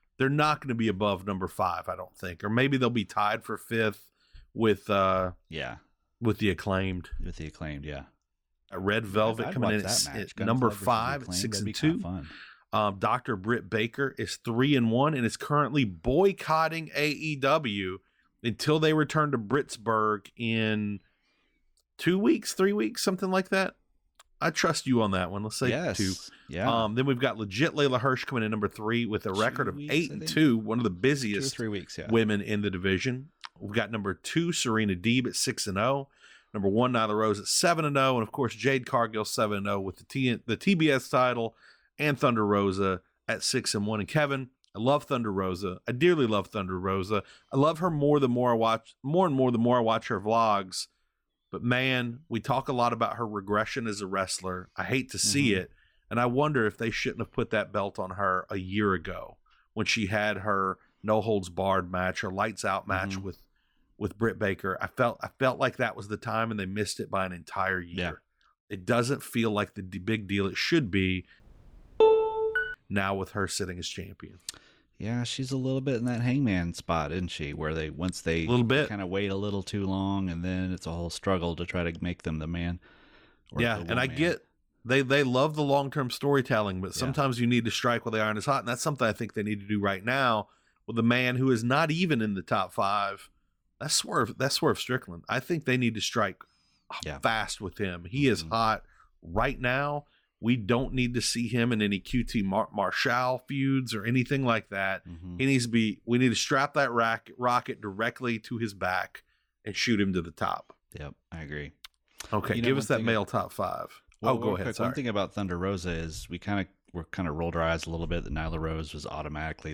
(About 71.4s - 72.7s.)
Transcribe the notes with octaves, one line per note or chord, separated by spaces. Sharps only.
A4
F#6